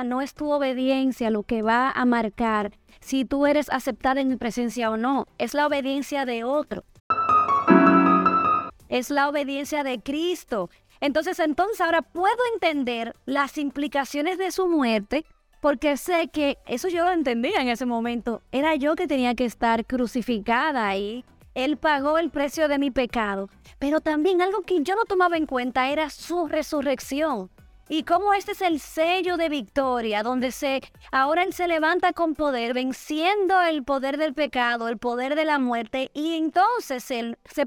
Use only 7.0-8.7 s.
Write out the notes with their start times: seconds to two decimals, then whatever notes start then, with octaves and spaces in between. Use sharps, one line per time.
7.10 E6
7.29 D#6
7.48 C#6
7.68 F#3 C#4 E4 E6
7.86 E6
8.06 D#6
8.26 E6
8.45 D#6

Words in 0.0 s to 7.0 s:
no es tu obediencia lo que va a marcar si tú eres aceptada en mi presencia o no, es la obediencia de otro,